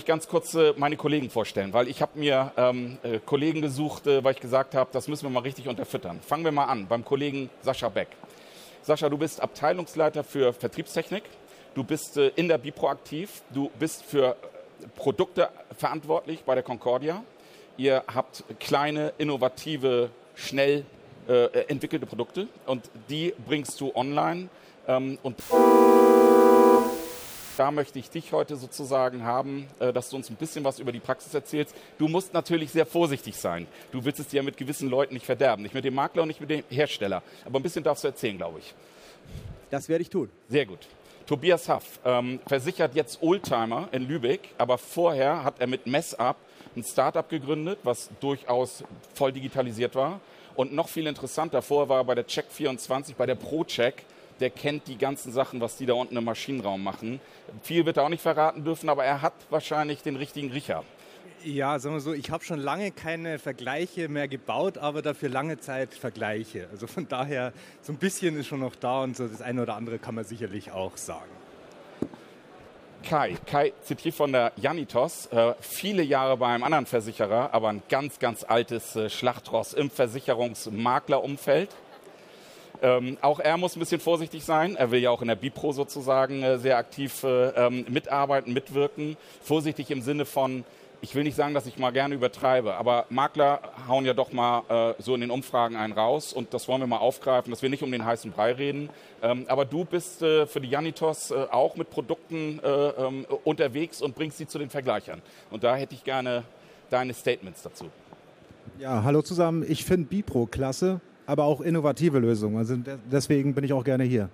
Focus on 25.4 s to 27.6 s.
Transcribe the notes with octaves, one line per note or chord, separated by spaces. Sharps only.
A#3 B3 E4 G4 B4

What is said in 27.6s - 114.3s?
da möchte ich dich heute sozusagen haben, äh, dass du uns ein bisschen was über die Praxis erzählst. Du musst natürlich sehr vorsichtig sein. Du willst es dir mit gewissen Leuten nicht verderben. Nicht mit dem Makler und nicht mit dem Hersteller. Aber ein bisschen darfst du erzählen, glaube ich. Das werde ich tun. Sehr gut. Tobias Haff ähm, versichert jetzt Oldtimer in Lübeck, aber vorher hat er mit MessUp ein Startup gegründet, was durchaus voll digitalisiert war. Und noch viel interessanter, vorher war er bei der Check24, bei der ProCheck. Der kennt die ganzen Sachen, was die da unten im Maschinenraum machen. Viel wird er auch nicht verraten dürfen, aber er hat wahrscheinlich den richtigen Riecher. Ja, sagen wir so, ich habe schon lange keine Vergleiche mehr gebaut, aber dafür lange Zeit Vergleiche. Also von daher, so ein bisschen ist schon noch da und so das eine oder andere kann man sicherlich auch sagen. Kai, Kai zitiert von der Janitos, äh, viele Jahre bei einem anderen Versicherer, aber ein ganz, ganz altes äh, Schlachtross im Versicherungsmaklerumfeld. Ähm, auch er muss ein bisschen vorsichtig sein. Er will ja auch in der Bipro sozusagen äh, sehr aktiv äh, ähm, mitarbeiten, mitwirken. Vorsichtig im Sinne von, ich will nicht sagen, dass ich mal gerne übertreibe, aber Makler hauen ja doch mal äh, so in den Umfragen einen raus und das wollen wir mal aufgreifen, dass wir nicht um den heißen Brei reden. Ähm, aber du bist äh, für die Janitos äh, auch mit Produkten äh, ähm, unterwegs und bringst sie zu den Vergleichern. Und da hätte ich gerne deine Statements dazu. Ja, hallo zusammen. Ich finde Bipro klasse, aber auch innovative Lösungen. Also deswegen bin ich auch gerne hier.